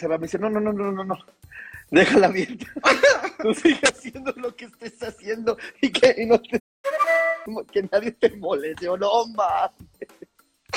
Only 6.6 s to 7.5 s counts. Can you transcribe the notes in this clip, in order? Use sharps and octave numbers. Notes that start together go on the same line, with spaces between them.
C#5
D#5
D6
E5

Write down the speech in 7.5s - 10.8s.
que nadie te moleste. O no, mames.